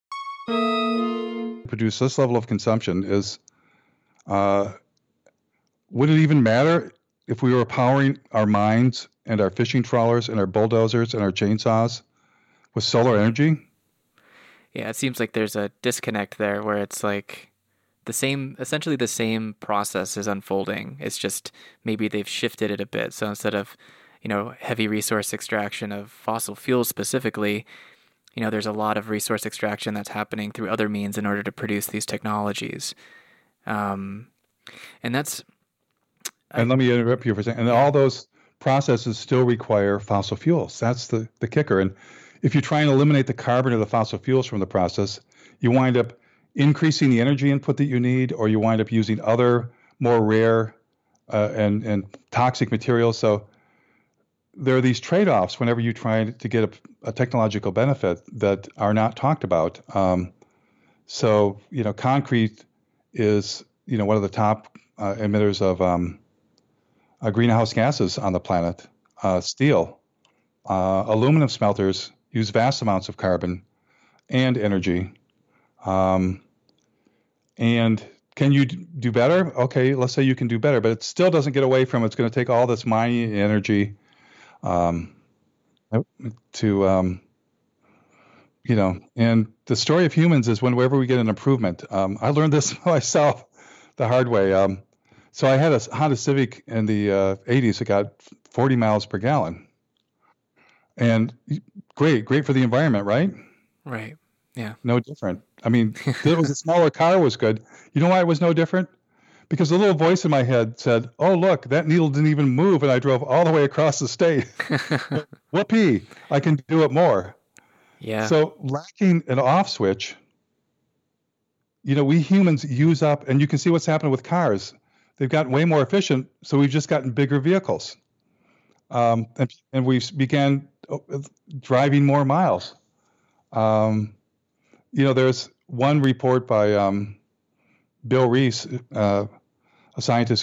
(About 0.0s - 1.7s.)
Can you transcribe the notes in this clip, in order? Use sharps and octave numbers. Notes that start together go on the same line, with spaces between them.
C#6
A#3 A4 E5 D#6
F4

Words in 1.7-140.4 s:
produce this level of consumption is. Uh, would it even matter if we were powering our mines and our fishing trawlers and our bulldozers and our chainsaws with solar energy? Yeah, it seems like there's a disconnect there where it's like the same, essentially the same process is unfolding. It's just maybe they've shifted it a bit. So instead of, you know, heavy resource extraction of fossil fuels specifically, you know, there's a lot of resource extraction that's happening through other means in order to produce these technologies. Um, and that's. And I, let me interrupt you for a second. And all those processes still require fossil fuels. That's the, the kicker. And if you try and eliminate the carbon or the fossil fuels from the process, you wind up increasing the energy input that you need, or you wind up using other more rare uh, and and toxic materials. So there are these trade-offs whenever you try to get a, a technological benefit that are not talked about. Um, so you know, concrete is you know one of the top uh, emitters of um, uh, greenhouse gases on the planet. Uh, steel, uh, aluminum smelters use vast amounts of carbon and energy. Um, and can you do better? Okay, let's say you can do better, but it still doesn't get away from it's going to take all this mining energy um, to, um, you know, and the story of humans is whenever we get an improvement. Um, I learned this myself the hard way. Um, so I had a Honda Civic in the uh, 80s that got 40 miles per gallon. And great, great for the environment, right? Right. Yeah. No different. I mean, it was a smaller car was good. You know why it was no different? Because the little voice in my head said, "Oh, look, that needle didn't even move, and I drove all the way across the state. Whoopee! I can do it more." Yeah. So lacking an off switch, you know, we humans use up, and you can see what's happened with cars. They've gotten way more efficient, so we've just gotten bigger vehicles, um, and and we began uh, driving more miles. Um, you know, there's one report by um, Bill Rees, uh, a scientist